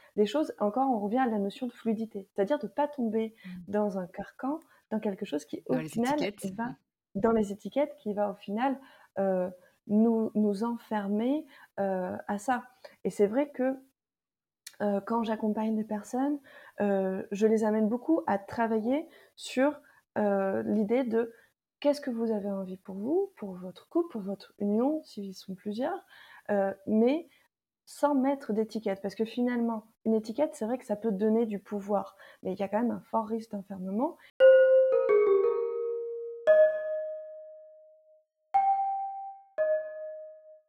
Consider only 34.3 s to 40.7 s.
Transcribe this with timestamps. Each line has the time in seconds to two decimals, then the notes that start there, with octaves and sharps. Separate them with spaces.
34.40 C5
34.92 A#4
35.09 G#4
35.27 G4
35.44 A#4
36.47 D#5
38.54 G5
39.58 D#5